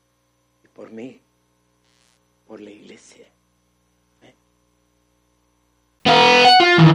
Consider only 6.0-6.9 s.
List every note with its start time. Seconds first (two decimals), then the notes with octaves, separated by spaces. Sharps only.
6.06 B3 F5
6.45 F#5
6.60 F4
6.78 D#3 E3